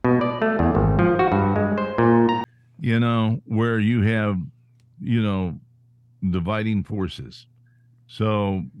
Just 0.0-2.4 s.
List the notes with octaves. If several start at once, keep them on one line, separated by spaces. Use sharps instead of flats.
B2
D5
A3
E2
G#1
F3
F#4
G2
G#3
C5
A#2
A#5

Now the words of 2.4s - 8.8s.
you know, where you have, you know, dividing forces. So